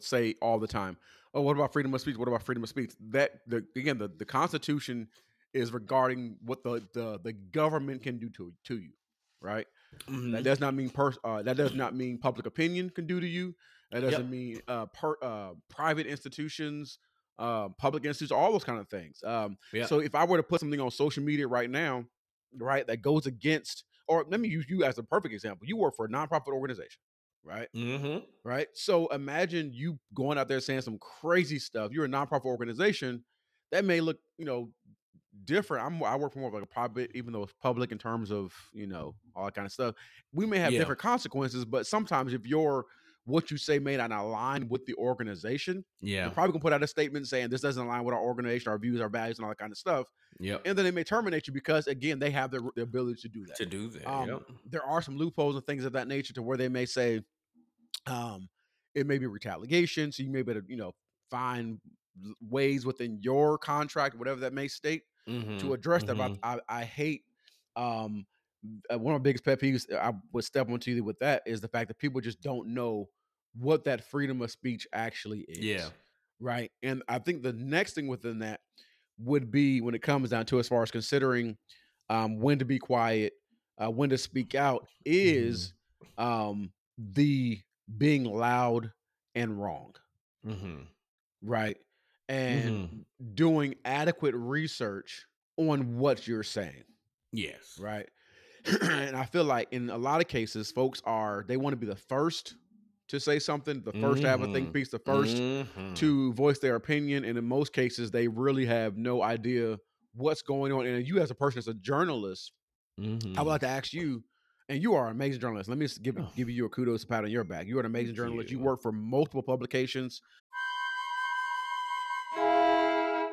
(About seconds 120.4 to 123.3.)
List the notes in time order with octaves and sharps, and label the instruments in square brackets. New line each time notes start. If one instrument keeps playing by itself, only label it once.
[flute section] B5 C6 [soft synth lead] G6
[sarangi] E4 [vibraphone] G#4 G#5 [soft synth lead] F5